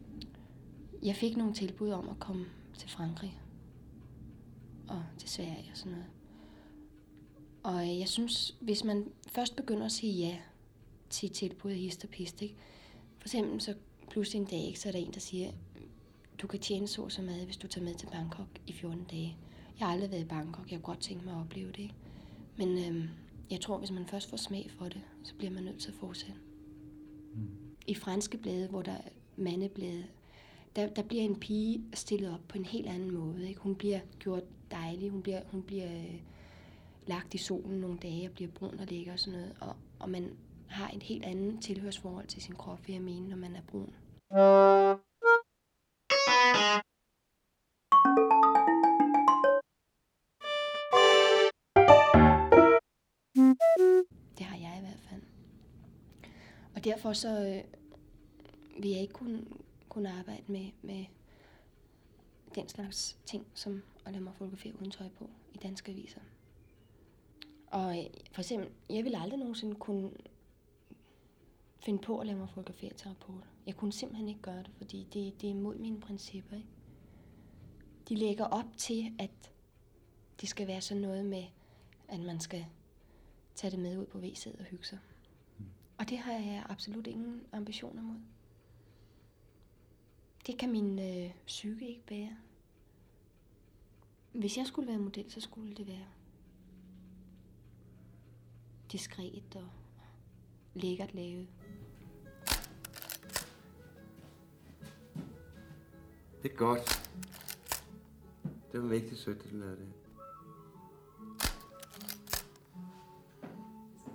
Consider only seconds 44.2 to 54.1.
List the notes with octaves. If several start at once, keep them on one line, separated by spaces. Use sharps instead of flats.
G3
A#4
C#5
B3
G#3
C#6
C#4
A4
A5
D#6
G#5
E4
G#5
D4
G#5
C6
C#5
D5
G4 A4 B4 D5 F#5 C6
G4 F5 G5
D5 D#5 A5
D#2
A5
E4 A#4
C4
E5
F#4